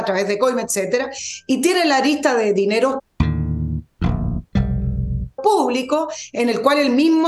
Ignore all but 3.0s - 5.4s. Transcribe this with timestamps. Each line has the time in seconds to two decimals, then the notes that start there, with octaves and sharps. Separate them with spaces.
3.20 D#2 A2 D3
4.01 D1 A#1 E2
4.55 F1 B1 G3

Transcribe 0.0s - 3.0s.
través de COIM, etcétera, y tiene la lista de dineros